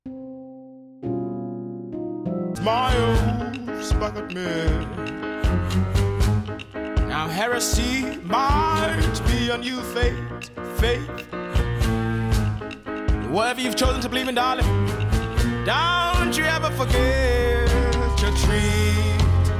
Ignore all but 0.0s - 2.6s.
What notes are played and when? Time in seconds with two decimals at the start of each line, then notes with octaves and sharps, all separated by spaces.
0.06 C4
1.03 B2 G3 C#4 E4 F4 G#4
1.93 D#4 F4
2.26 F3 G3 F#4 E5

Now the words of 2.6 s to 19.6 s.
smiles back at me. Now heresy might be a new faith, faith. Whatever you've chosen to believe in, darling, don't you ever forget to treat